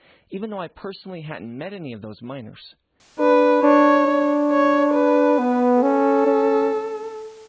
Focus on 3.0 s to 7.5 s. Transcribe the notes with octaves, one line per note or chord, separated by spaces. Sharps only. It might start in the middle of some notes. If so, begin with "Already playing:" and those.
D4 B4
D4 C#5
D4
C#5
B4
B3
C#4 A4
C#4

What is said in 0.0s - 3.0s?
Even though I personally hadn't met any of those miners,